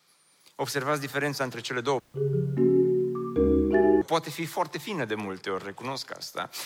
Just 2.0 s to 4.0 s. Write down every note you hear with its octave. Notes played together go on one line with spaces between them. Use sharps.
C#3 G4 G#4
F3
A#3 C#4 F#4
D6
D2 G#3 C#4 D#4 F#4 A#4
D#4 F#4 G4 E5 G#5 A6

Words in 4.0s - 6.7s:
Poate fi foarte fină de multe ori, recunosc asta.